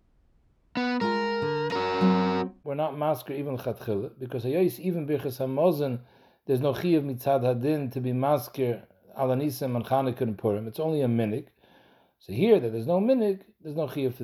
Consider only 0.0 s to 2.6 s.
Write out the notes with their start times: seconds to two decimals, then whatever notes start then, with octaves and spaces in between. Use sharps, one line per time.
0.77 B3
1.01 G#3 F4 A#4 G5
1.42 D3
1.72 C#4 F#4 A#4
2.01 F#3 C4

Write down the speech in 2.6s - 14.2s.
were not masker even Chatchila, because Hayos, even Birchas HaMozen, there's no Chiyav Mitzad Hadin to be masker Alanisim and Chanukah and Purim. It's only a minig. So here, that there's no minig, there's no Chiyav to